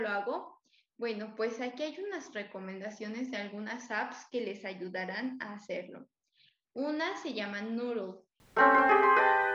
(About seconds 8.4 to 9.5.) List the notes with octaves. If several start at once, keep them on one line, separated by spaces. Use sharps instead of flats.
A3 C4 C#4
C5 G5
G4 G#4
C6
B4 D#5 G5 A5